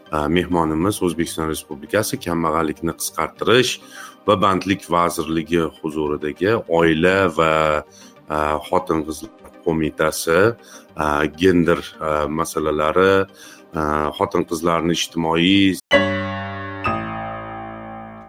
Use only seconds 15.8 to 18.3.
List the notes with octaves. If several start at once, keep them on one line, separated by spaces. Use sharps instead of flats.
G2 C#5 B6 F#7
A1 D#6 E7